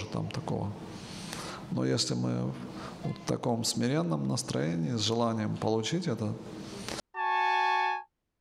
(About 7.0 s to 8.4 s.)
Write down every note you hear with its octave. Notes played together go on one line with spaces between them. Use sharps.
F#4 G#5 A5 C#6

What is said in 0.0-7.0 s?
же там такого. Но если мы в таком смиренном настроении, с желанием получить это,